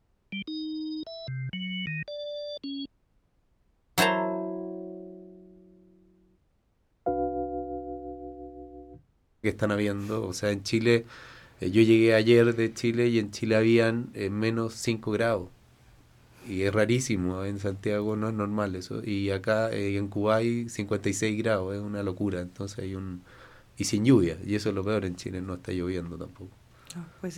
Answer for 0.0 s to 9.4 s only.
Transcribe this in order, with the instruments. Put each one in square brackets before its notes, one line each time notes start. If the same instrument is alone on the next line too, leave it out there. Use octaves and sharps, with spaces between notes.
[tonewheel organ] G3
D#4
E5
C3
F#3
D#3
D5
C#4
[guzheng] F#3 E4 C5 A5 A#5
[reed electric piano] C2 D4 F#4 B4 F5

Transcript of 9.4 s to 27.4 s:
que están habiendo, o sea, en Chile, eh, yo llegué ayer de Chile y en Chile habían eh, menos 5 grados, y es rarísimo, en Santiago no es normal eso, y acá en Cuba hay 56 grados, es una locura, entonces hay un... y sin lluvia, y eso es lo peor, en Chile no está lloviendo tampoco. Pues